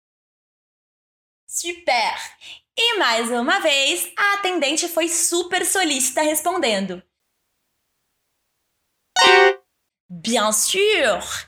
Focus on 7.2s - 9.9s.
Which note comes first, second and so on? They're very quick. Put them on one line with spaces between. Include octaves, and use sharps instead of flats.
F#5 A#5 C5 G4 F#4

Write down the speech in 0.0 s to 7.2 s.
Super! E mais uma vez, a atendente foi super solícita respondendo: